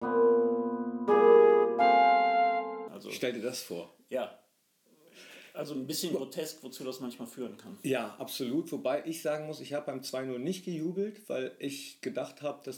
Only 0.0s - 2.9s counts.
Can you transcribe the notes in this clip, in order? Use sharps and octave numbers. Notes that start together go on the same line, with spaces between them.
A#2 B3 C4
A#2 G3 G#4
C4 A4 F5 G#5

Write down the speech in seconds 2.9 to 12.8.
Also, Stell dir das vor. Ja, also ein bisschen grotesk, wozu das manchmal führen kann. Ja, absolut. Wobei ich sagen muss, ich habe beim 2-0 nicht gejubelt, weil ich gedacht habe, dass